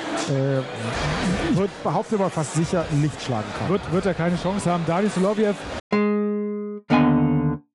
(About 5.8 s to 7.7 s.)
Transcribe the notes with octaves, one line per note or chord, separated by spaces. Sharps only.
G#3
D#2 D3 B3 D#5 G#5